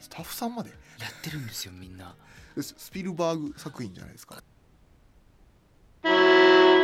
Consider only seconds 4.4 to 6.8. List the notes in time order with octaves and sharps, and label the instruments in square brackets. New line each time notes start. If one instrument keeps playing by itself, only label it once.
[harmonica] F#3 E4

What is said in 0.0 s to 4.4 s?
スタッフさんまで？やってるんですよみんな。ススピルバーグ作品じゃないですか？